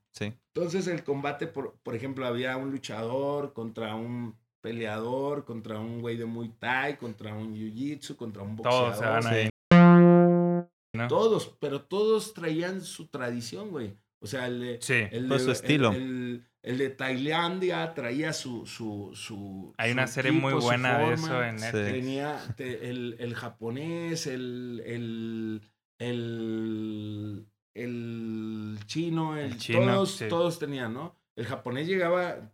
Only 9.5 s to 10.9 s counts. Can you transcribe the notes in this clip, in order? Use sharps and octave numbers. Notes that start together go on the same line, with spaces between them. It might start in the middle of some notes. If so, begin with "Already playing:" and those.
F3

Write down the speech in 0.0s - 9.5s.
sí. Entonces el combate, por, por ejemplo, había un luchador contra un peleador, contra un güey de Muay Thai, contra un Jiu-Jitsu, contra un boxeador. Todos se van ahí,